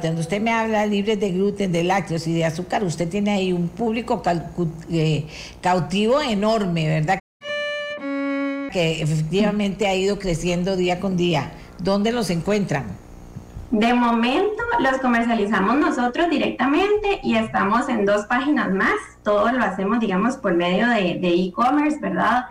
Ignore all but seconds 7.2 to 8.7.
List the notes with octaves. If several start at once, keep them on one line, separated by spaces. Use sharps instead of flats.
D5
C#4